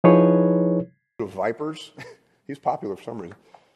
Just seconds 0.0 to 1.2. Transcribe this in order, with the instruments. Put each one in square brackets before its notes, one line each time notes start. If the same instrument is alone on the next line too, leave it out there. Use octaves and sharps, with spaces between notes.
[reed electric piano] F3 D#4 E4 G#4 B4 C#5